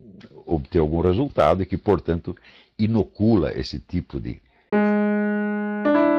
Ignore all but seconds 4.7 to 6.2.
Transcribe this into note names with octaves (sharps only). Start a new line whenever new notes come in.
G#3
D4
E4